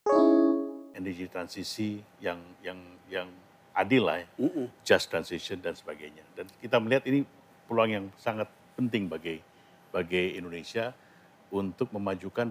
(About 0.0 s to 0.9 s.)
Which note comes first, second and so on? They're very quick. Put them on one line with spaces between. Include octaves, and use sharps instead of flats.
G#4 C#5 D#4 E4 C#4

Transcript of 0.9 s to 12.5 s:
energy transisi yang yang yang adil lah, ya, just transition dan sebagainya. Dan kita melihat ini peluang yang sangat penting bagi bagi Indonesia untuk memajukan